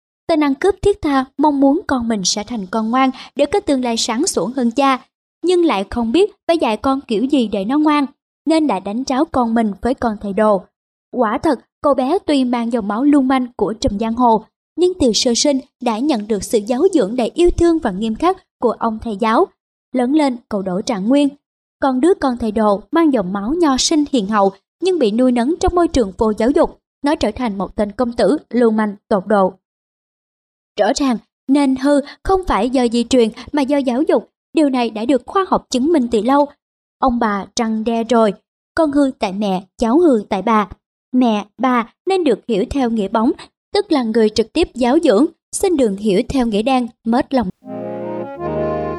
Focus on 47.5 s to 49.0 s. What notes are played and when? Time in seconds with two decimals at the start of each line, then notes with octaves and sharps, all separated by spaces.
47.65 A#2 F3 G#3 C4
47.83 C#4
48.01 D#4
48.19 C#4
48.36 D#2 D#3 G#3 F4
48.45 D#4
48.56 F4